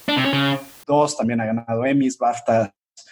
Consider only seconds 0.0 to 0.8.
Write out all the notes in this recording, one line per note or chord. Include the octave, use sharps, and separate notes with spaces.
D4
C3
C#4
C#3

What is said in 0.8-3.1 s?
2, también ha ganado Emmys, BAFTA.